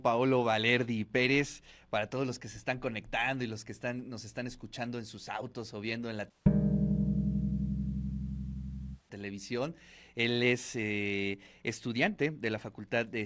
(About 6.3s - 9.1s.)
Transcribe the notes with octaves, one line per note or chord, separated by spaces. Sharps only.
C2 D#3 G3 G#3